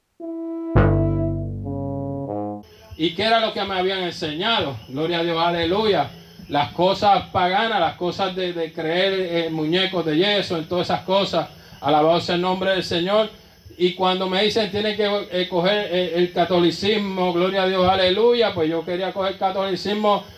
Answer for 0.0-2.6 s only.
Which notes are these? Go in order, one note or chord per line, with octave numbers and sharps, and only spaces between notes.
E4
G1
C#3
G#2